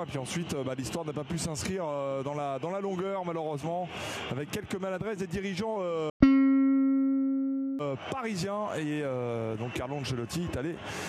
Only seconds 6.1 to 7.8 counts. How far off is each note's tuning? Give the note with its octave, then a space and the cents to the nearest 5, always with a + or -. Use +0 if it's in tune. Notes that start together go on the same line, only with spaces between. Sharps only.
C#4 -45